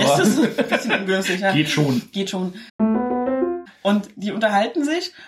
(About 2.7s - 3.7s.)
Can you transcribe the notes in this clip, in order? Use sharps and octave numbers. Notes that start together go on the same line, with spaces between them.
A3
B3
B3
C4
F4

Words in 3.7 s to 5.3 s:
Und die unterhalten sich